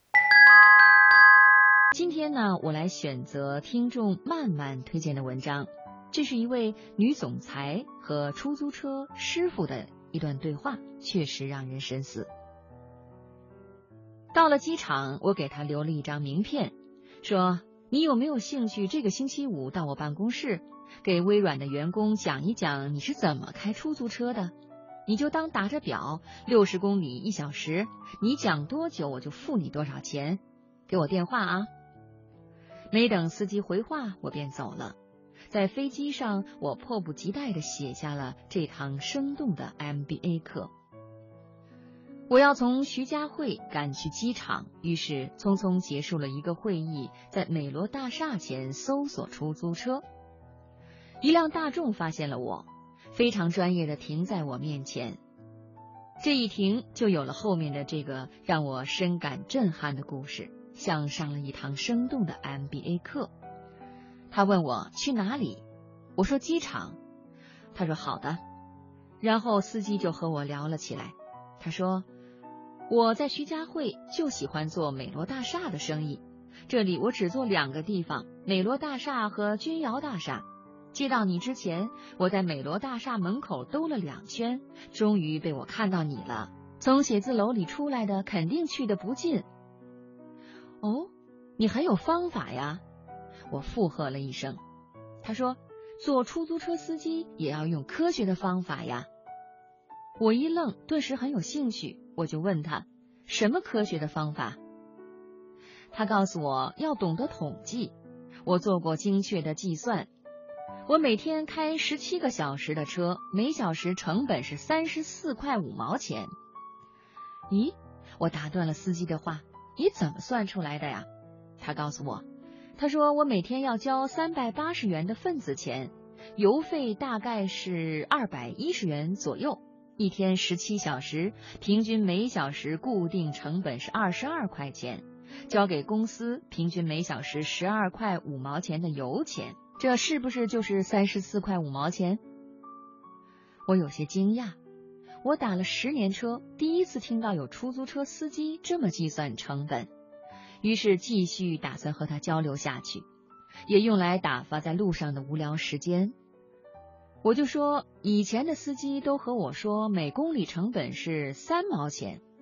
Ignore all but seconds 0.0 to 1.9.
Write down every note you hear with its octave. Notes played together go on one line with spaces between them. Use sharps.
G#5 B6
G#6
C6 D#6 G#6
G#6
G#5 G6
C6 D#6 G#6